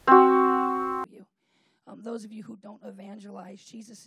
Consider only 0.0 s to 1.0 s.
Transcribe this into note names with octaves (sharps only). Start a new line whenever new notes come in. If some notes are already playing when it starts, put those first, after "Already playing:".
C4 F#4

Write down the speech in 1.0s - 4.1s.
you. Um, those of you who don't evangelize, Jesus